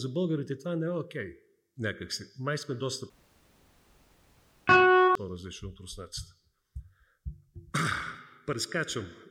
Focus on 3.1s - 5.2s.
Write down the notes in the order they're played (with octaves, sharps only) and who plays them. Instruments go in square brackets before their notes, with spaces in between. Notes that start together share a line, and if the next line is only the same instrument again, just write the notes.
[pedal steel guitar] F#4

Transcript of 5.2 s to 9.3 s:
по-различни от руснаците. Прескачам